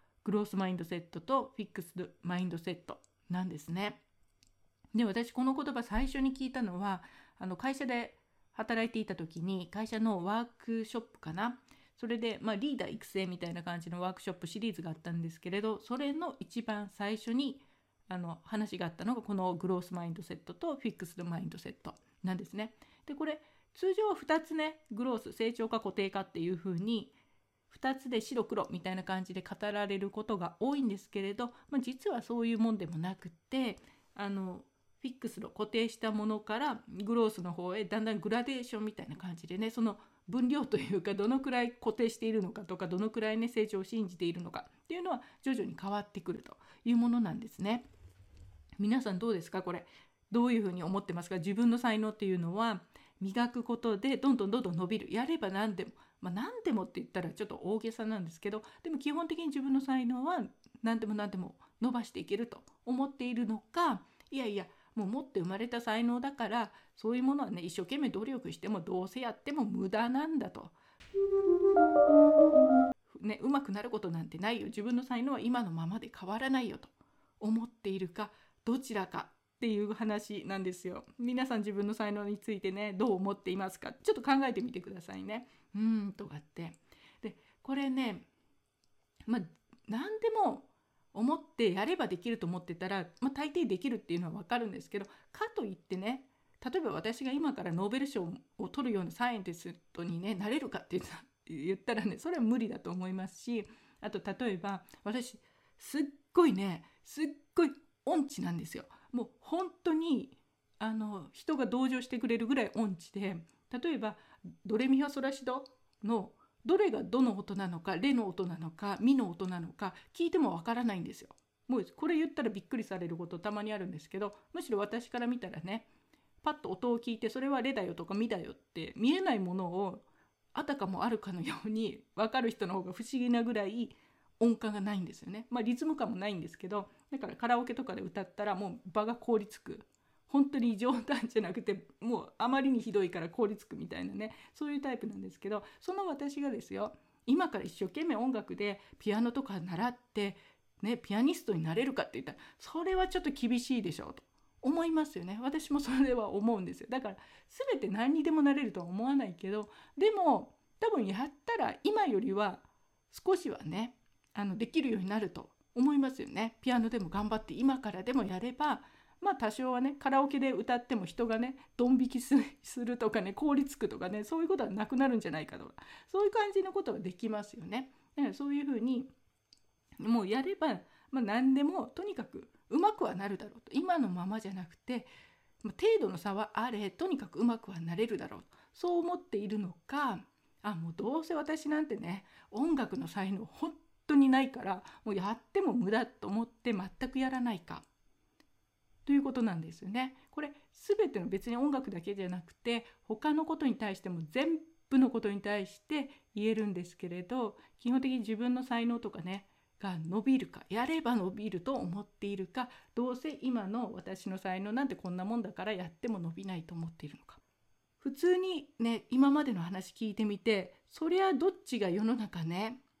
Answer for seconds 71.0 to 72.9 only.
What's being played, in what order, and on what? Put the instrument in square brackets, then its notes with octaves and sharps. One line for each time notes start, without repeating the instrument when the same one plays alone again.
[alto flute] G4
G4
F4
G4
[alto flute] D#4 [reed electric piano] F5
[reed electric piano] D5
[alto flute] D4 [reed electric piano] D#5
[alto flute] D#4 [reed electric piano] D5
[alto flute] C4 [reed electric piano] D#5
[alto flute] C4 [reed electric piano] F5